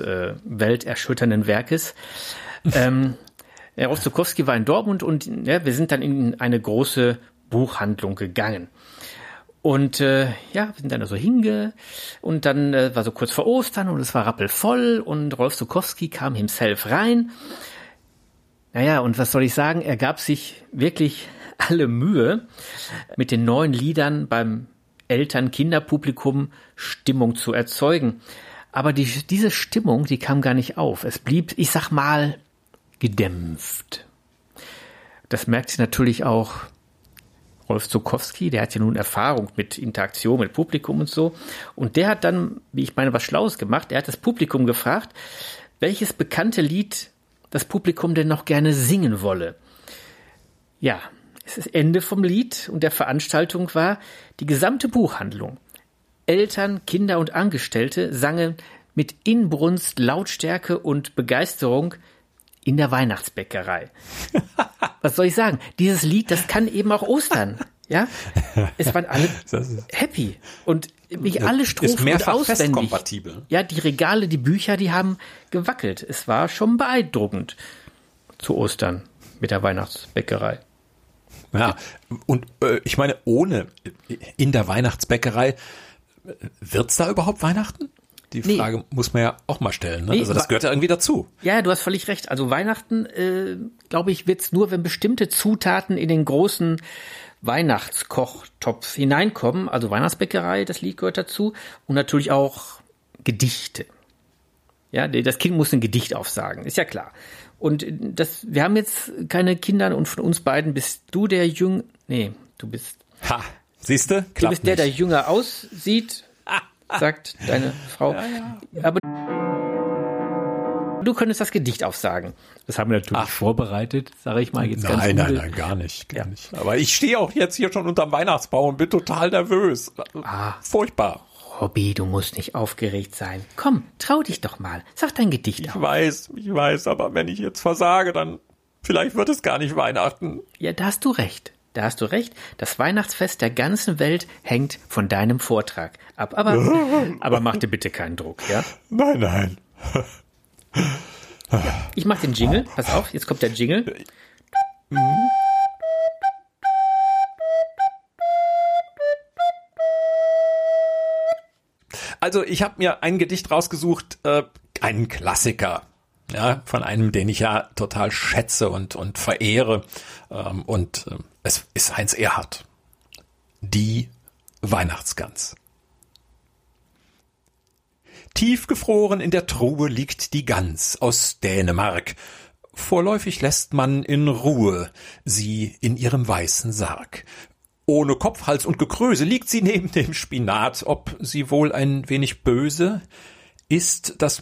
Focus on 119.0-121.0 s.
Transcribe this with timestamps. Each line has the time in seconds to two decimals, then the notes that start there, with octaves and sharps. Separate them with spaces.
119.03 D3
119.26 F3 B3 D#4
119.48 D3
119.73 F3 B3 D#4
119.95 D3
120.19 F3 B3 D#4
120.42 D3
120.64 F3 B3 D#4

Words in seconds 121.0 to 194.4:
du könntest das Gedicht aufsagen. Das haben wir natürlich vorbereitet, sage ich mal jetzt ganz Nein, nein, nein, gar nicht, gar Ja. nicht. Aber ich stehe auch jetzt hier schon unterm Weihnachtsbaum und bin total nervös. Ah. Furchtbar. Robby, du musst nicht aufgeregt sein. Komm, trau dich doch mal. Sag dein Gedicht Ich auf. weiß, ich weiß, aber wenn ich jetzt versage, dann vielleicht wird es gar nicht Weihnachten. Ja, da hast du recht. Da hast du recht. Das Weihnachtsfest der ganzen Welt hängt von deinem Vortrag ab. Aber, aber mach dir bitte keinen Druck, ja? Nein, nein. Ich mach den Jingle. Pass auf, jetzt kommt der Jingle. Also ich habe mir ein Gedicht rausgesucht, äh, einen Klassiker, ja, von einem, den ich ja total schätze und und verehre. Ähm, und äh, es ist Heinz Erhardt. Die Weihnachtsgans. Tiefgefroren in der Truhe liegt die Gans aus Dänemark. Vorläufig lässt man in Ruhe sie in ihrem weißen Sarg. Ohne Kopf, Hals und Gekröse liegt sie neben dem Spinat. Ob sie wohl ein wenig böse ist, dass